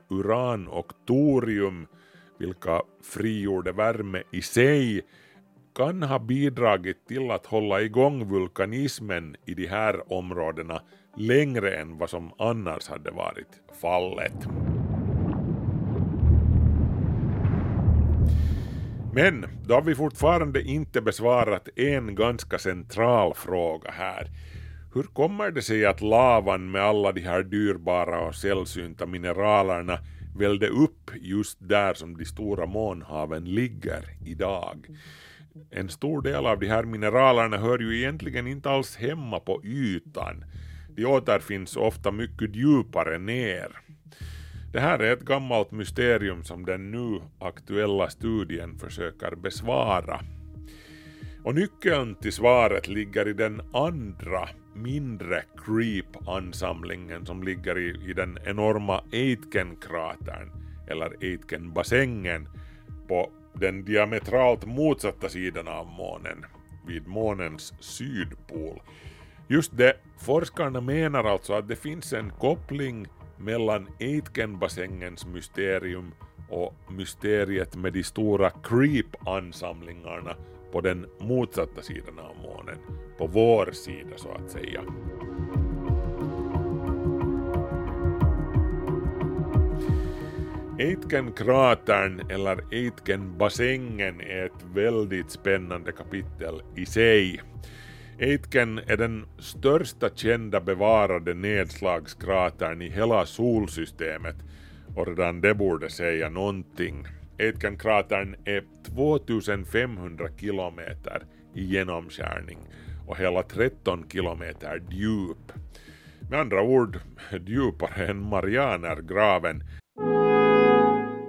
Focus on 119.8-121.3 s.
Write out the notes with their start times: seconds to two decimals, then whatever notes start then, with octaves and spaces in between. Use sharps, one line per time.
120.00 A1 B3 G#4